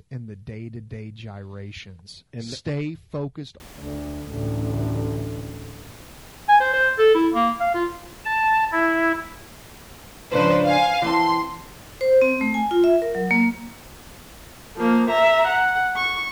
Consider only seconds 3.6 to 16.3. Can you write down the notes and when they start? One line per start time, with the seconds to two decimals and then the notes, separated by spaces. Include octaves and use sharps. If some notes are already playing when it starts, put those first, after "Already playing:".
3.80 D2
4.30 A1 D2
6.49 G#5
6.60 C5
6.73 C5
6.99 A4
7.14 E4
7.34 A#3
7.60 F5
7.74 F4
8.25 A5
8.72 E4
10.31 G#2 C#3 F3 D4 B4 C5
10.66 F5 G#5
11.02 E3 C4 A5 C6
12.01 C5
12.22 C4
12.41 A3
12.54 G#5
12.71 F4
12.84 E5
13.02 A#4
13.15 F#3
13.31 A#3
14.77 F3 A#3
15.10 E5 A#5
15.47 F#5
15.96 C#6